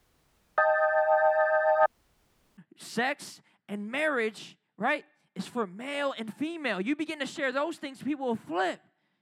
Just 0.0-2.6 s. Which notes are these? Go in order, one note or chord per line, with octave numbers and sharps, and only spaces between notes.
D#5 G5 A5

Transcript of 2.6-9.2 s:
sex and marriage, right, is for male and female. You begin to share those things, people will flip.